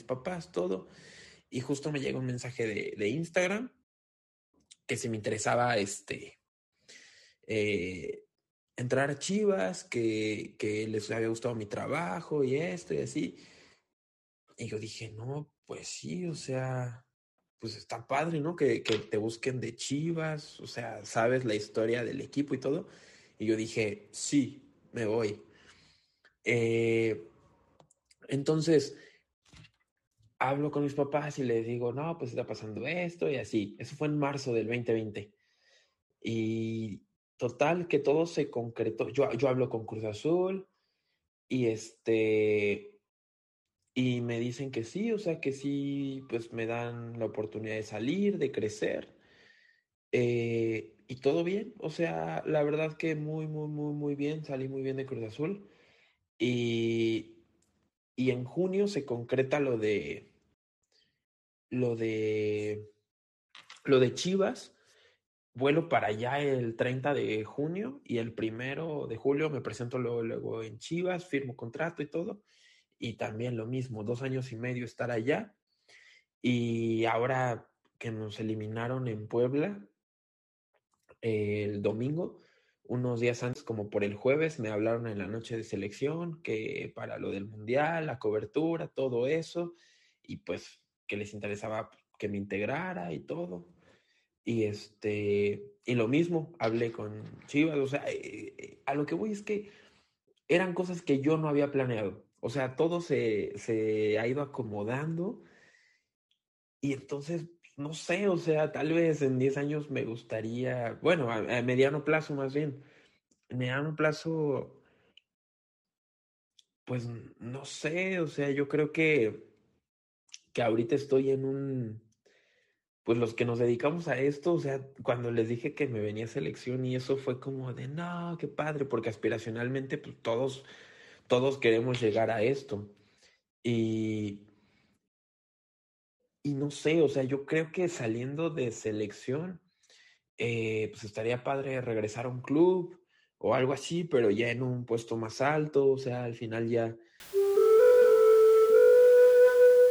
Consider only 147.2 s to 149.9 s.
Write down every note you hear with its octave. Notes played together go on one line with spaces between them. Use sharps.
G4
A4
B4
A4
B4